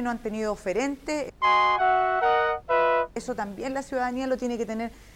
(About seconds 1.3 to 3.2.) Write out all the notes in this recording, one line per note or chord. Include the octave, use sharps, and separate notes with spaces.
F#4 D#5 G#5 C6
F#4 E5 F#5
A#4 D#5 F#5
F4 B4 D#5 E5